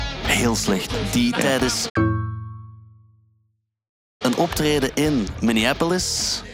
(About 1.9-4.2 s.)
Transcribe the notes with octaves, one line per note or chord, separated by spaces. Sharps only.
F2 A2 C#6 E6 G6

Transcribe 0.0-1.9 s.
Heel slecht. Die tijdens